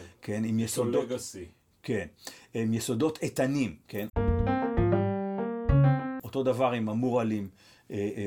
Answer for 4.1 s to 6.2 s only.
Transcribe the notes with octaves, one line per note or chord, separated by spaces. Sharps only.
G2 A#3
F2
G2
C4
A#3
G#2 F3
G3
A#3
C#3 C#4
C4
C4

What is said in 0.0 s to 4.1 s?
כן? עם יסודות... כן, הם יסודות איתנים, כן?